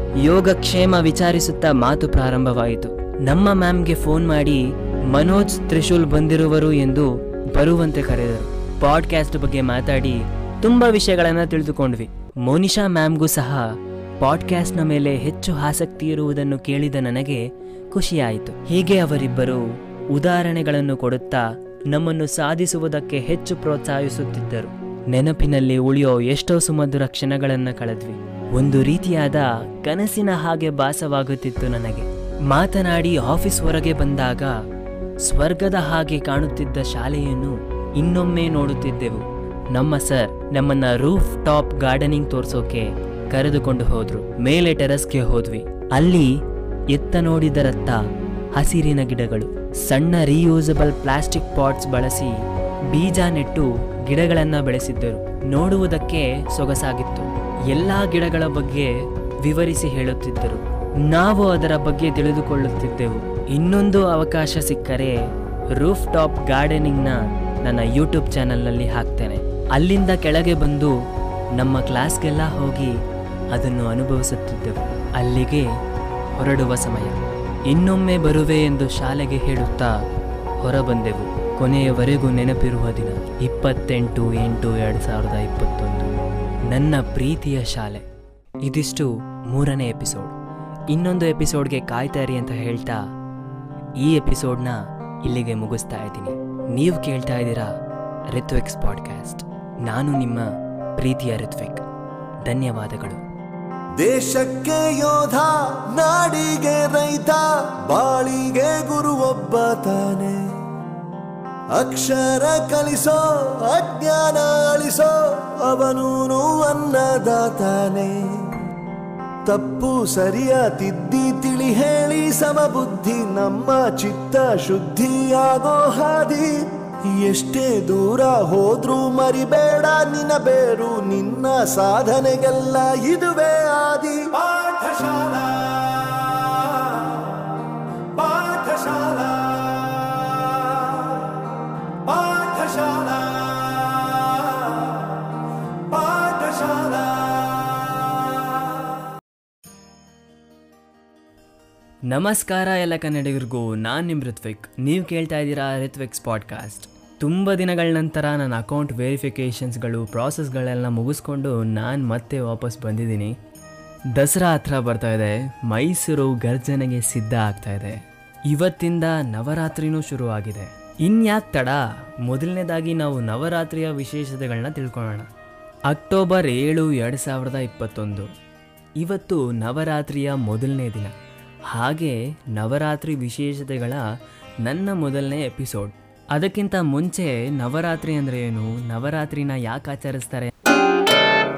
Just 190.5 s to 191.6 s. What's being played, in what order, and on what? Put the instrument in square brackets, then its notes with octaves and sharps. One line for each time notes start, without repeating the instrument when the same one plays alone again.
[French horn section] F#3 G4 [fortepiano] C#4 D4 F#6 [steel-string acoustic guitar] F4 G#4 G5
[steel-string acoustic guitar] D#2 A#2 C#3 [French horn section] E3 G3 D5 [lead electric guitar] A4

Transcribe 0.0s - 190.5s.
ಯೋಗಕ್ಷೇಮ ವಿಚಾರಿಸುತ್ತಾ ಮಾತು ಪ್ರಾರಂಭವಾಯಿತು. ನಮ್ಮ ಮ್ಯಾಮ್ಗೆ ಫೋನ್ ಮಾಡಿ ಮನೋಜ್ ತ್ರಿಶೂಲ್ ಬಂದಿರುವರು ಎಂದು ಬರುವಂತೆ ಕರೆದರು. ಪಾಡ್ಕಾಸ್ಟ್ ಬಗ್ಗೆ ಮಾತಾಡಿ ತುಂಬಾ ವಿಷಯಗಳನ್ನು ತಿಳಿದುಕೊಂಡ್ವಿ. ಮೋನಿಶಾ ಮ್ಯಾಮ್ಗೂ ಸಹ ಪಾಡ್ಕ್ಯಾಸ್ಟ್ನ ಮೇಲೆ ಹೆಚ್ಚು ಆಸಕ್ತಿ ಇರುವುದನ್ನು ಕೇಳಿದ ನನಗೆ ಖುಷಿಯಾಯಿತು. ಹೀಗೆ ಅವರಿಬ್ಬರು ಉದಾಹರಣೆಗಳನ್ನು ಕೊಡುತ್ತಾ ನಮ್ಮನ್ನು ಸಾಧಿಸುವುದಕ್ಕೆ ಹೆಚ್ಚು ಪ್ರೋತ್ಸಾಹಿಸುತ್ತಿದ್ದರು. ನೆನಪಿನಲ್ಲಿ ಉಳಿಯೋ ಎಷ್ಟೋ ಸುಮಧುರ ಕ್ಷಣಗಳನ್ನು ಕಳೆದ್ವಿ. ಒಂದು ರೀತಿಯಾದ ಕನಸಿನ ಹಾಗೆ ಭಾಸವಾಗುತ್ತಿತ್ತು ನನಗೆ. ಮಾತನಾಡಿ ಆಫೀಸ್ ಹೊರಗೆ ಬಂದಾಗ ಸ್ವರ್ಗದ ಹಾಗೆ ಕಾಣುತ್ತಿದ್ದ ಶಾಲೆಯನ್ನು ಇನ್ನೊಮ್ಮೆ ನೋಡುತ್ತಿದ್ದೆವು. ನಮ್ಮ ಸರ್ ನಮ್ಮನ್ನ ರೂಫ್ ಟಾಪ್ ಗಾರ್ಡನಿಂಗ್ ತೋರ್ಸೋಕೆ ಕರೆದುಕೊಂಡು ಹೋದ್ರು. ಮೇಲೆ ಟೆರಸ್ಗೆ ಹೋದ್ವಿ. ಅಲ್ಲಿ ಎತ್ತ ನೋಡಿದರತ್ತ ಹಸಿರಿನ ಗಿಡಗಳು. ಸಣ್ಣ ರೀಯೂಸಬಲ್ ಪ್ಲಾಸ್ಟಿಕ್ ಪಾಟ್ಸ್ ಬಳಸಿ ಬೀಜ ನೆಟ್ಟು ಗಿಡಗಳನ್ನ ಬೆಳೆಸಿದ್ದರು. ನೋಡುವುದಕ್ಕೆ ಸೊಗಸಾಗಿತ್ತು. ಎಲ್ಲಾ ಗಿಡಗಳ ಬಗ್ಗೆ ವಿವರಿಸಿ ಹೇಳುತ್ತಿದ್ದರು. ನಾವು ಅದರ ಬಗ್ಗೆ ತಿಳಿದುಕೊಳ್ಳುತ್ತಿದ್ದೆವು. ಇನ್ನೊಂದು ಅವಕಾಶ ಸಿಕ್ಕರೆ ರೂಫ್ ಟಾಪ್ ಗಾರ್ಡನಿಂಗ್ನ ನನ್ನ ಯೂಟ್ಯೂಬ್ ಚಾನಲ್ನಲ್ಲಿ ಹಾಕ್ತೇನೆ. ಅಲ್ಲಿಂದ ಕೆಳಗೆ ಬಂದು ನಮ್ಮ ಕ್ಲಾಸ್ಗೆಲ್ಲ ಹೋಗಿ ಅದನ್ನು ಅನುಭವಿಸುತ್ತಿದ್ದೆವು. ಅಲ್ಲಿಗೆ ಹೊರಡುವ ಸಮಯ. ಇನ್ನೊಮ್ಮೆ ಬರುವೆ ಎಂದು ಶಾಲೆಗೆ ಹೇಳುತ್ತಾ ಹೊರಬಂದೆವು. ಕೊನೆಯವರೆಗೂ ನೆನಪಿರುವ ದಿನ. ಇಪ್ಪತ್ತೆಂಟು ಎಂಟು ಎರಡು ಸಾವಿರದ ಇಪ್ಪತ್ತೊಂದು. ನನ್ನ ಪ್ರೀತಿಯ ಶಾಲೆ. ಇದಿಷ್ಟು ಮೂರನೇ ಎಪಿಸೋಡ್. ಇನ್ನೊಂದು ಎಪಿಸೋಡ್ಗೆ ಕಾಯ್ತಾರಿ ಅಂತ ಹೇಳ್ತಾ ಈ ಎಪಿಸೋಡ್ನ ಇಲ್ಲಿಗೆ ಮುಗಿಸ್ತಾ ಇದ್ದೀನಿ. ನೀವು ಕೇಳ್ತಾ ಇದ್ದೀರಾ ರಿತ್ವಿಕ್ಸ್ ಪಾಡ್ಕಾಸ್ಟ್ ನಾನು ನಿಮ್ಮ ಪ್ರೀತಿಯ ರಿತ್ವಿಕ್ ಧನ್ಯವಾದಗಳು. ದೇಶಕ್ಕೆ ಯೋಧ, ನಾಡಿಗೆ ರೈತ, ಬಾಳಿಗೆ ಗುರು ಒಬ್ಬ ತಾನೆ. ಅಕ್ಷರ ಕಲಿಸೋ, ಅಜ್ಞಾನ ಅಳಿಸೋ, ಅವನೂನು ಅನ್ನದಾತಾನೆ. ತಪ್ಪು ಸರಿಯ ತಿದ್ದಿ ತಿಳಿ ಹೇಳಿ ಸಮಬುದ್ಧಿ ನಮ್ಮ ಚಿತ್ತ ಶುದ್ಧಿಯಾಗೋ ಹಾದಿ. ಎಷ್ಟೇ ದೂರ ಹೋದ್ರೂ ಮರಿಬೇಡ ನಿನ್ನ ಬೇರು, ನಿನ್ನ ಸಾಧನೆಗೆಲ್ಲ ಇದುವೇ ಆದಿ. ಪಾಠಶಾಲಾ. ನಮಸ್ಕಾರ ಎಲ್ಲ ಕನ್ನಡಿಗರಿಗೂ, ನಾನು ನಿಮ್ಮ ಋತ್ವಿಕ್. ನೀವು ಕೇಳ್ತಾ ಇದ್ದೀರಾ ಋತ್ವಿಕ್ಸ್ ಪಾಡ್ಕಾಸ್ಟ್ ತುಂಬ ದಿನಗಳ ನಂತರ ನನ್ನ ಅಕೌಂಟ್ ವೆರಿಫಿಕೇಷನ್ಸ್ಗಳು ಪ್ರಾಸೆಸ್ಗಳೆಲ್ಲ ಮುಗಿಸ್ಕೊಂಡು ನಾನು ಮತ್ತೆ ವಾಪಸ್ ಬಂದಿದ್ದೀನಿ. ದಸರಾ ಹತ್ರ ಬರ್ತಾ ಇದೆ. ಮೈಸೂರು ಗರ್ಜನೆಗೆ ಸಿದ್ಧ ಆಗ್ತಾ ಇದೆ. ಇವತ್ತಿಂದ ನವರಾತ್ರಿನೂ ಶುರು ಆಗಿದೆ ಇನ್ಯಾಕ್ ತಡ? ಮೊದಲನೇದಾಗಿ ನಾವು ನವರಾತ್ರಿಯ ವಿಶೇಷತೆಗಳನ್ನ ತಿಳ್ಕೊಳ್ಳೋಣ. ಅಕ್ಟೋಬರ್ ಏಳು, ಎರಡು ಸಾವಿರದ ಇಪ್ಪತ್ತೊಂದು. ಇವತ್ತು ನವರಾತ್ರಿಯ ಮೊದಲನೇ ದಿನ. ಹಾಗೆ ನವರಾತ್ರಿ ವಿಶೇಷತೆಗಳ ನನ್ನ ಮೊದಲನೇ ಎಪಿಸೋಡ್. ಅದಕ್ಕಿಂತ ಮುಂಚೆ ನವರಾತ್ರಿ ಅಂದರೆ ಏನು? ನವರಾತ್ರಿನ ಯಾಕೆ ಆಚರಿಸ್ತಾರೆ